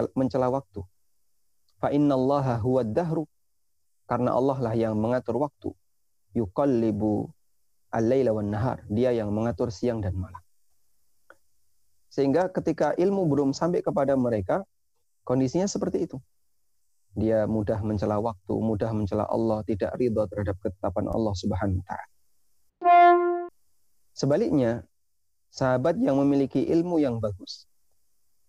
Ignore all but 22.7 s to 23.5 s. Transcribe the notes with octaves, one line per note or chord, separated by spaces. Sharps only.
F4